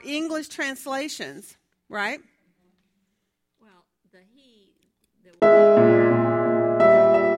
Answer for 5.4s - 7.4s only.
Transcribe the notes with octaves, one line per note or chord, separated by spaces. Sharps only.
G#3 E5
A#2
A#2
A#2
G3 E5
E5